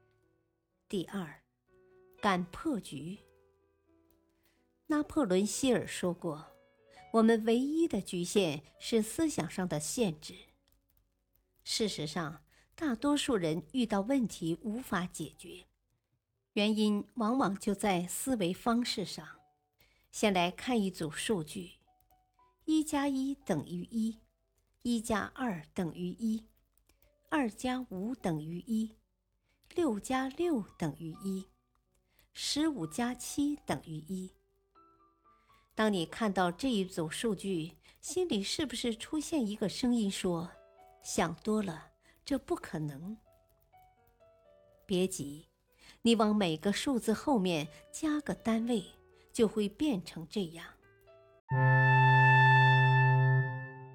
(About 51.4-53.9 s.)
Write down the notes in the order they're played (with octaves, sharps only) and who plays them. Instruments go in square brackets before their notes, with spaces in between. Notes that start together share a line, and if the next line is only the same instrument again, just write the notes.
[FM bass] C3 [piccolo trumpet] A5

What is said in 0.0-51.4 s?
第二，敢破局。拿破仑·希尔说过：“我们唯一的局限是思想上的限制。事实上，大多数人遇到问题无法解决，原因往往就在思维方式上。先来看一组数据：一加一等于一，一加二等于一，二加五等于一，六加六等于一，十五加七等于一。当你看到这一组数据，心里是不是出现一个声音说：“想多了。”这不可能。别急，你往每个数字后面加个单位，就会变成这样：